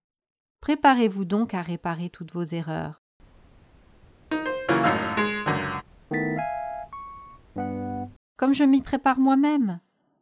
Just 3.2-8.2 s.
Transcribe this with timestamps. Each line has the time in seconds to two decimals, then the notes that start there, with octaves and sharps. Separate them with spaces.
4.31 D#4
4.46 C5
4.68 C#3 E3 F#3 A#3 C#4 F4
4.84 G#1 F#2 A2 D#4 F5 E6
5.17 G#3
5.46 C#2 F#2 D3
6.11 D#3 A3 B3 E4 A6 B6
6.36 E5 F5 G#5
6.93 C#6
7.56 G2 B3 F#5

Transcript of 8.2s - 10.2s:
comme je m'y prépare moi-même.